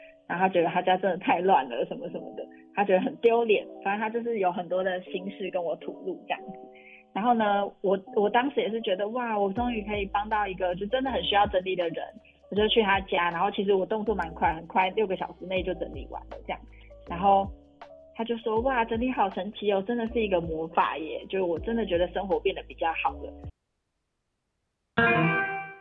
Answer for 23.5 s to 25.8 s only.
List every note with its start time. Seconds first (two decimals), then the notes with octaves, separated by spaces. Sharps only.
24.98 A#3
25.07 F4
25.15 E3
25.23 G4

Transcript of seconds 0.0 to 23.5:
然后她觉得她家真的太乱了什么什么的，她觉得很丢脸，反正她就是有很多的心事跟我吐露这样子。然后呢，我我当时也是觉得哇，我终于可以帮到一个就真的很需要整理的人。我就去他家，然后其实我动作蛮快，很快六个小时内就整理完了这样。然后他就说：“哇，整理好神奇哦，真的是一个魔法耶！”就是我真的觉得生活变得比较好了。